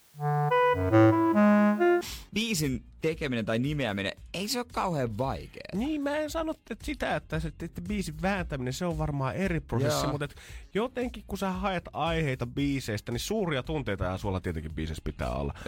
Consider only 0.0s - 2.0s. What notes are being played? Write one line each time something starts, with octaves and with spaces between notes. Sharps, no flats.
D3
B4
F#2
A2
E4
G#3
F4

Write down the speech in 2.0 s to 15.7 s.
biisin tekeminen tai nimeäminen ei se ole kauhean vaikea. Niin, mä en sano että sitä, että se että biisin vääntäminen, se on varmaan eri prosessi, Joo. mutta et jotenkin kun sä haet aiheita biiseistä, niin suuria tunteita ja sulla tietenkin biiseissä pitää olla.